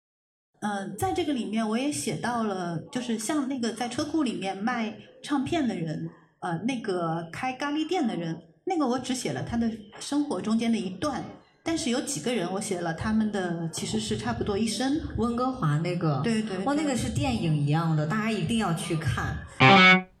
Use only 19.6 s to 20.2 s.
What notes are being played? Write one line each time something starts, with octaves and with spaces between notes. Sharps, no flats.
C3
G3
F#3